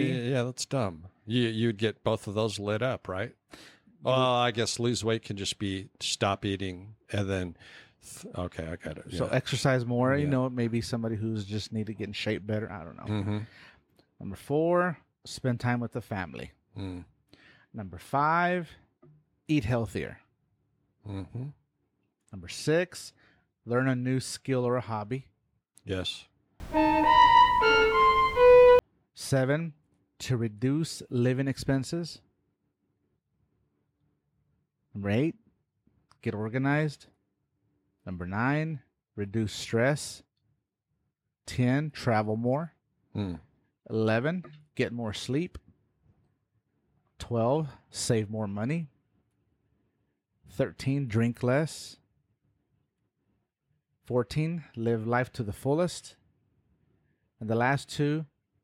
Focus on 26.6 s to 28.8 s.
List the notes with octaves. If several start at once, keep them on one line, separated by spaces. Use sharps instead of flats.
D#4 A5
A#5 B5
A4 F6
C6
B4